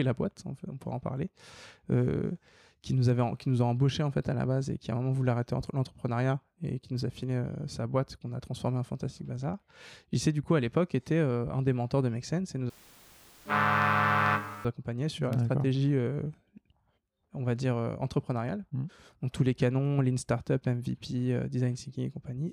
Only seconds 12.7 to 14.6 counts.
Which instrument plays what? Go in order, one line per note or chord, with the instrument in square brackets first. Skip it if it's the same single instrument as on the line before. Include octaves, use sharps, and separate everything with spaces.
[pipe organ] G#2 D3